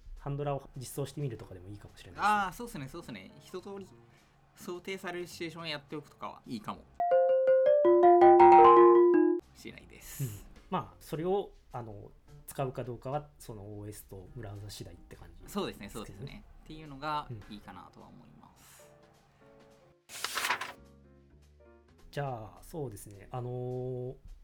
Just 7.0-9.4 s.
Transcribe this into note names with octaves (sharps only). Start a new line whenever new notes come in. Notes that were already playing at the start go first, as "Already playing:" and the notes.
Already playing: F5
C5
C5
C5
D5
F4
F4 F5
F4 D#5 G5
F4 G5 A#5
G5 A#5
A#4
G#5 C6
F4
F4
D#4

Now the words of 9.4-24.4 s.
しれないです、うん、まあそれをあの 使うかどうかはその OS とブラウザ次第って感じ、ね、そうですねそうですね。っていうのがいいかなとは思います、うん、じゃあそうですね。あのー、